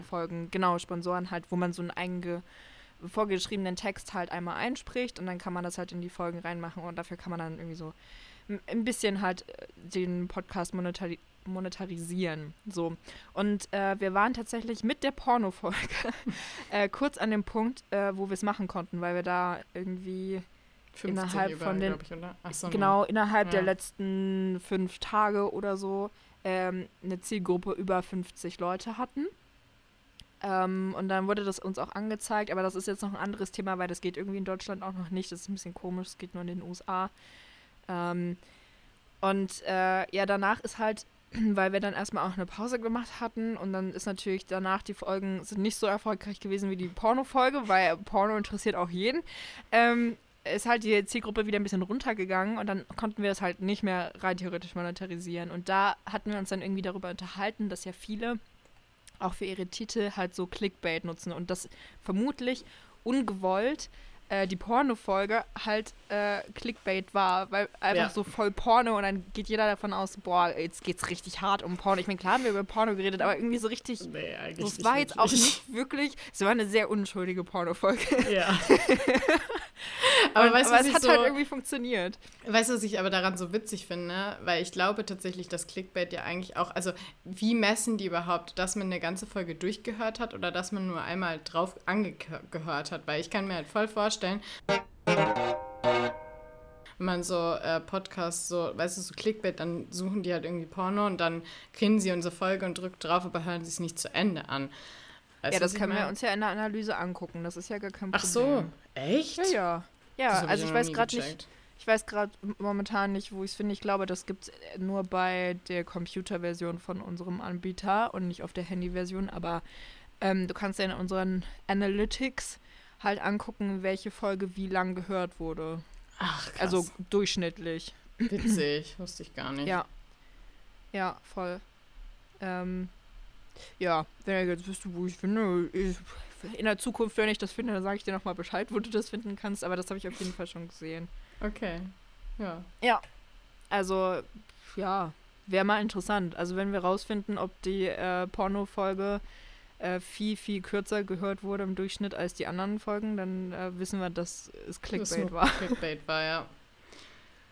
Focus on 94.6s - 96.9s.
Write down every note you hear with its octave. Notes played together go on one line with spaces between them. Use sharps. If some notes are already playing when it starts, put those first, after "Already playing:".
G3 A#3
F3 G#3
D#3 G3
G#2
A#2
A#2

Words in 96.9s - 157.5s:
man so äh, Podcasts, so, weißt du, so Clickbait, dann suchen die halt irgendwie Porno und dann kriegen sie unsere Folge und drücken drauf, aber hören sie es nicht zu Ende an. Weißt ja, das ich können wir uns ja in der Analyse angucken. Das ist ja gar kein Problem. Ach so, echt? Ja, ja. Ja, also ich noch weiß gerade nicht, ich weiß gerade momentan nicht, wo ich es finde. Ich glaube, das gibt es nur bei der Computerversion von unserem Anbieter und nicht auf der Handyversion. Aber ähm, du kannst ja in unseren Analytics halt angucken, welche Folge wie lang gehört wurde. Ach, krass. Also durchschnittlich. witzig, wusste ich gar nicht. Ja. Ja, voll. Ähm, ja, wenn ihr jetzt wisst, wo ich finde, in der Zukunft, wenn ich das finde, dann sage ich dir nochmal Bescheid, wo du das finden kannst. Aber das habe ich auf jeden Fall schon gesehen. Okay, ja. Ja. Also, ja, wäre mal interessant. Also, wenn wir rausfinden, ob die äh, Porno-Folge äh, viel, viel kürzer gehört wurde im Durchschnitt als die anderen Folgen, dann äh, wissen wir, dass es Das Clickbait nur war. Clickbait war, ja.